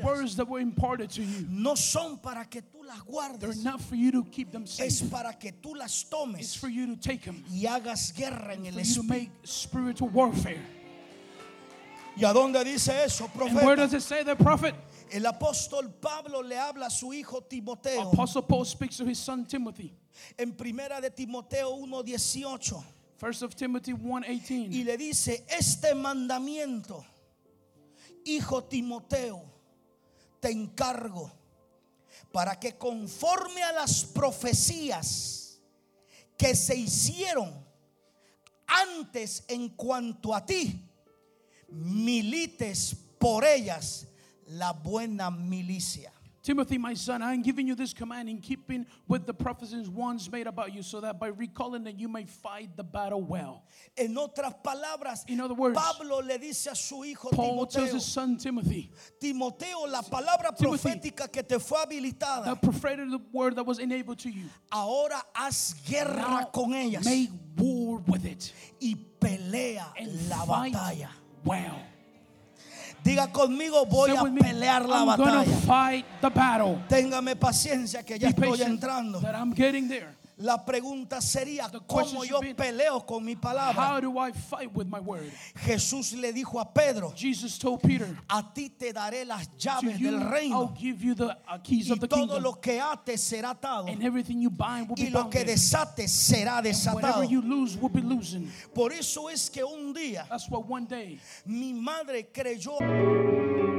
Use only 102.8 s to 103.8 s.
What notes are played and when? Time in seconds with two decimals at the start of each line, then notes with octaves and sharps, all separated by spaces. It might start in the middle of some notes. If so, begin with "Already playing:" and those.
Already playing: A#2 G3 C#4 E4
102.89 G#4
102.99 G4
103.10 G#4
103.24 G2 G3 C#4
103.58 G4